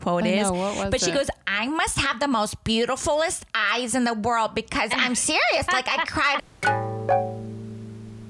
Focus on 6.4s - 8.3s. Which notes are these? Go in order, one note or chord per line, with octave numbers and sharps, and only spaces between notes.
A2 G3 G#5 F#6 C#7
C#5 F#5 G5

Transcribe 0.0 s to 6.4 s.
quote I is. know, what was but she goes, "I must have the most beautifulest eyes in the world because I'm serious. Like I cried